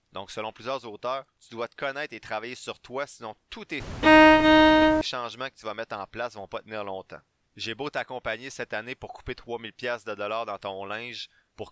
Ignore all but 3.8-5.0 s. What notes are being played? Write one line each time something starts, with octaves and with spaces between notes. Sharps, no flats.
D#4
D#4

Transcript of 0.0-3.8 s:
Donc, selon plusieurs auteurs, tu dois te connaître et travailler sur toi, sinon tous tes